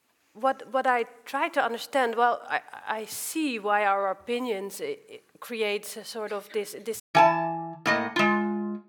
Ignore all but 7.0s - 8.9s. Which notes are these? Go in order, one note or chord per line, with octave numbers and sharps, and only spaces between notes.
E3 G#5 A5
A2 A#3 D#5
G#3 F4